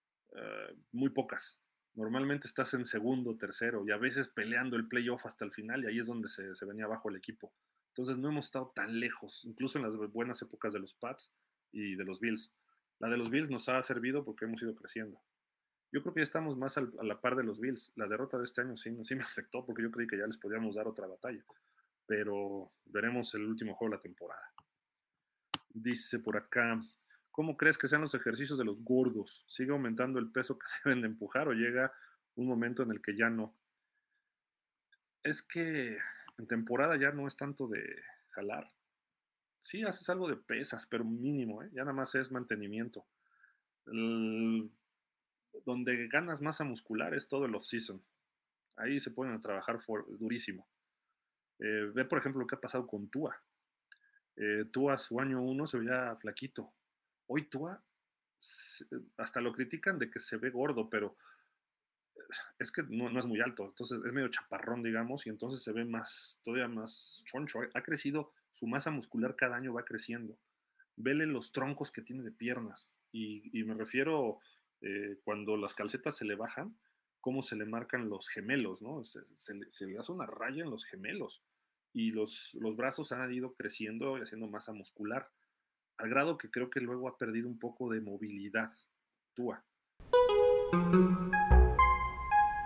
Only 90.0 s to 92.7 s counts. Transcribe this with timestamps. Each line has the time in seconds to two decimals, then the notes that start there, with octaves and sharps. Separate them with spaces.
90.13 B4
90.29 G#4
90.73 F3
90.93 F#3
91.33 G#5
91.51 B1
91.79 C6
92.31 G#5